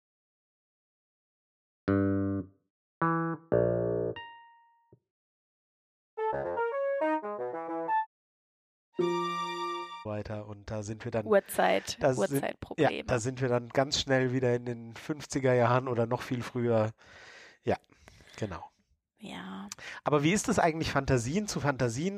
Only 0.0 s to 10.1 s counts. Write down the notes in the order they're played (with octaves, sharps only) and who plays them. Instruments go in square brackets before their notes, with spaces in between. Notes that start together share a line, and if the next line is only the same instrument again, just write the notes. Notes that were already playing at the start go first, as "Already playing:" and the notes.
[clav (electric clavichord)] G2
E3
A#1
A#5
[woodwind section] A4
C#2
F2
A#4
C#5
D#4
G#3
B2
E3
E3
A5
[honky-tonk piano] F3 [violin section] A#5 D6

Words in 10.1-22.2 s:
weiter. Und da sind wir dann. Uhrzeit, Uhrzeitprobleme. Ja, da sind wir dann ganz schnell wieder in den 50er Jahren oder noch viel früher. Ja, genau. Ja. Aber wie ist es eigentlich, Fantasien zu Fantasien?